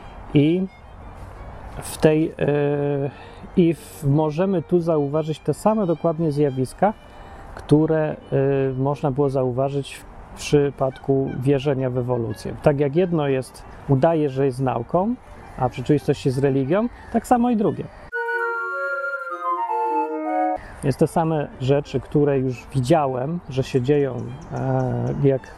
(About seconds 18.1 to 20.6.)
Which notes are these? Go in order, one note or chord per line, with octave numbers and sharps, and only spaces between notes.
A#4 F#6
F#6
F#4
F6
F#4
C#5
C5
C5
F6
F4 D#6
C6
F4
A#5
A#4 A5
D#4
D#4
C#5 F#5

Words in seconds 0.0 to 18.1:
i w tej e, i w, możemy tu zauważyć te same dokładnie zjawiska, które y, można było zauważyć w przypadku wierzenia w ewolucję. Tak jak jedno jest, udaje, że jest nauką, a w rzeczywistości jest religią, tak samo i drugie.